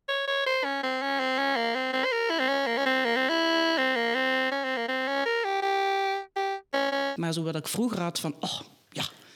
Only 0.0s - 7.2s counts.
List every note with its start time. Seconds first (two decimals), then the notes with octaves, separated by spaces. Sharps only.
0.08 C#5
0.27 C#5
0.46 C5
0.64 C#4
0.83 C4
1.02 C#4
1.19 C4
1.38 C#4
1.56 A#3
1.75 C4
1.93 C4
2.04 C5
2.12 A#4
2.30 E4
2.40 C4
2.48 C#4
2.67 A#3
2.77 C#4
2.86 C4
3.05 A#3
3.16 C4
3.29 E4
3.78 C4
3.96 A#3
4.15 C4
4.51 C#4
4.64 C4
4.77 A#3
4.88 C4
5.08 C#4
5.26 A#4
5.44 G4
5.62 G4
6.36 G4
6.73 C#4
6.92 C#4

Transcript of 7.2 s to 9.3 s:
Maar zo wat ik vroeger had van, oh ja,